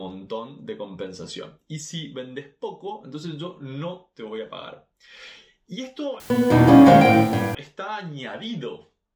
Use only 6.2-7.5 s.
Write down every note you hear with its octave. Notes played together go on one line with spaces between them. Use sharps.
B3
E2 B2 G3 D#4
G3 C#4 F5
F#2 D#3 G#3 C5 F5
A2 G5
G2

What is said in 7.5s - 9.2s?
está añadido